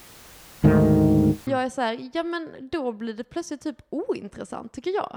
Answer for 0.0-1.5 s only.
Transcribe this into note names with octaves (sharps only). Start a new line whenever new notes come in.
D2 G#2 D#3 A3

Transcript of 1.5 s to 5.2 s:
Och jag är så här, ja men då blir det plötsligt typ ointressant tycker jag.